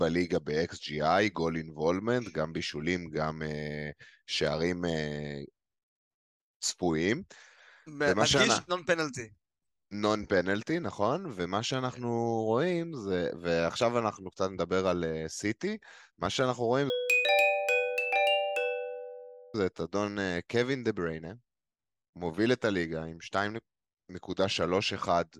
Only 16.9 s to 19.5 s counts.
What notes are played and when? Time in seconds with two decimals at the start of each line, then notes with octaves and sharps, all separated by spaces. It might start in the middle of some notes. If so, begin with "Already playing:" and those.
Already playing: B4
17.10 D#7
17.25 D5 G5
17.39 D#7
17.69 B4 D#7
17.98 E7
18.12 D5 G5
18.27 F7
18.56 B4 E7